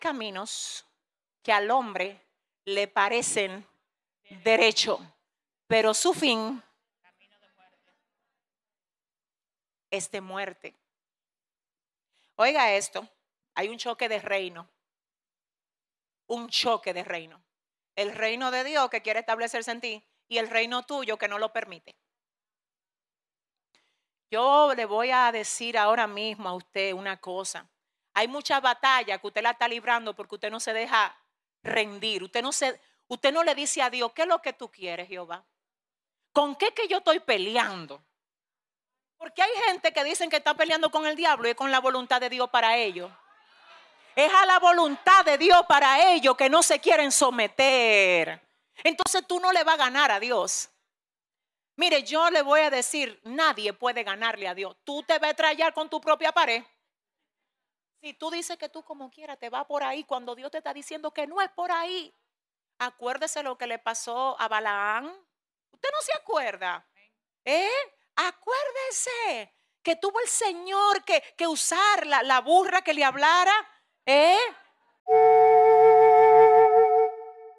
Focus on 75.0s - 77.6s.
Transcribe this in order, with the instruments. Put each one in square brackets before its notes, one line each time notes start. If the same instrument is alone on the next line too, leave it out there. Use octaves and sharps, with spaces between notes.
[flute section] A4 F#5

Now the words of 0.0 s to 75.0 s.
caminos que al hombre le parecen derecho, pero su fin es de muerte. Oiga esto, hay un choque de reino. Un choque de reino. El reino de Dios que quiere establecerse en ti y el reino tuyo que no lo permite. Yo le voy a decir ahora mismo a usted una cosa. Hay muchas batallas que usted la está librando porque usted no se deja rendir. Usted no, se, usted no le dice a Dios, ¿qué es lo que tú quieres, Jehová? ¿Con qué que yo estoy peleando? Porque hay gente que dicen que está peleando con el diablo y con la voluntad de Dios para ellos. Es a la voluntad de Dios para ellos que no se quieren someter. Entonces tú no le vas a ganar a Dios. Mire, yo le voy a decir, nadie puede ganarle a Dios. Tú te vas a traer con tu propia pared. Si tú dices que tú como quieras te va por ahí cuando Dios te está diciendo que no es por ahí. Acuérdese lo que le pasó a Balaán. ¿Usted no se acuerda? ¿Eh? Acuérdese que tuvo el Señor que, que usar la, la, burra que le hablara. ¿Eh?